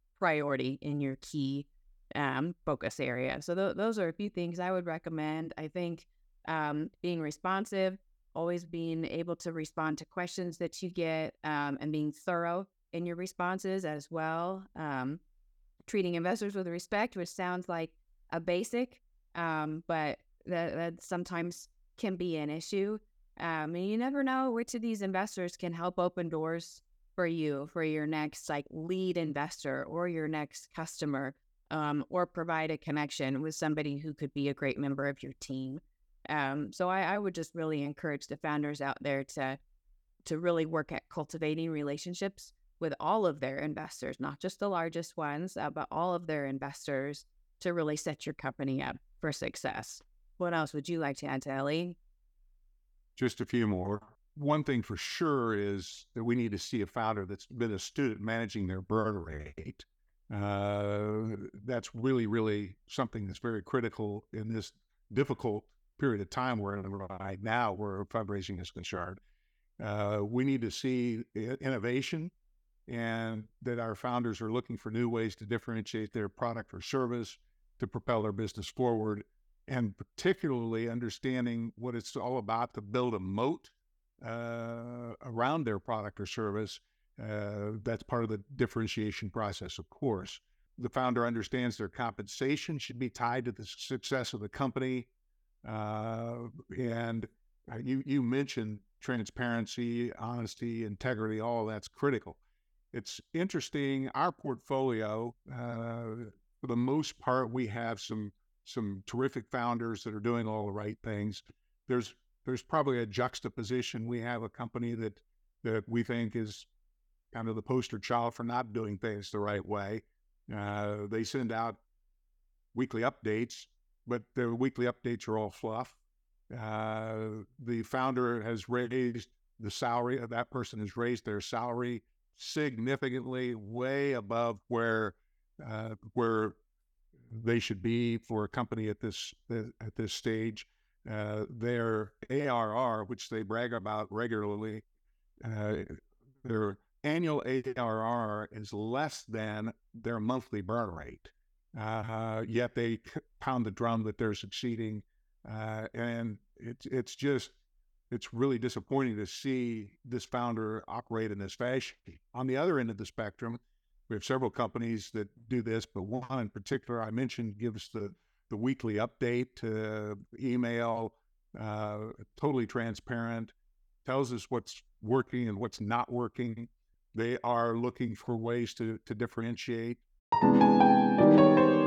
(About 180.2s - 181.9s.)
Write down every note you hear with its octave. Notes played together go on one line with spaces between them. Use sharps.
A#5
C3 E3 G#3 B3 D4 A5
G#5
G5
D#3 G3 B3 D#4 D5
C#5
C5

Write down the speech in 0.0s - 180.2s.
priority in your key um, focus area. So th- those are a few things I would recommend. I think um, being responsive, always being able to respond to questions that you get, um, and being thorough in your responses as well. Um, treating investors with respect, which sounds like a basic, um, but that, that sometimes can be an issue. Um, and you never know which of these investors can help open doors for you for your next like lead investor or your next customer, um, or provide a connection with somebody who could be a great member of your team. Um, so I, I would just really encourage the founders out there to to really work at cultivating relationships with all of their investors, not just the largest ones, uh, but all of their investors to really set your company up for success. What else would you like to add to Ellie? Just a few more. One thing for sure is that we need to see a founder that's been a student managing their burn rate. Uh, that's really, really something that's very critical in this difficult period of time we're in right now, where fundraising is concerned. Uh, we need to see innovation and that our founders are looking for new ways to differentiate their product or service to propel their business forward, and particularly understanding what it's all about to build a moat uh, around their product or service. Uh, that's part of the differentiation process, of course. The founder understands their compensation should be tied to the success of the company. Uh, and uh, you, you mentioned transparency, honesty, integrity, all that's critical it's interesting. Our portfolio, uh, for the most part, we have some some terrific founders that are doing all the right things. There's there's probably a juxtaposition. We have a company that that we think is kind of the poster child for not doing things the right way. Uh, they send out weekly updates, but their weekly updates are all fluff. Uh, the founder has raised the salary that person has raised their salary significantly way above where uh, where they should be for a company at this at this stage. Uh, their ARR, which they brag about regularly, uh, their annual ARR is less than their monthly burn rate. Uh, yet they pound the drum that they're succeeding, uh, and it's it's just it's really disappointing to see this founder operate in this fashion. On the other end of the spectrum, we have several companies that do this, but one in particular I mentioned gives the the weekly update to email, uh, totally transparent, tells us what's working and what's not working. They are looking for ways to to differentiate